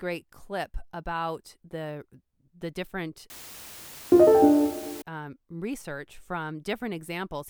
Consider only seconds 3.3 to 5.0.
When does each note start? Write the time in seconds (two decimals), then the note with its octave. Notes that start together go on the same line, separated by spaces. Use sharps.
4.12 F4
4.19 D#5
4.27 A4
4.35 G5
4.42 D4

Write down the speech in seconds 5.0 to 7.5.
um, research from different examples.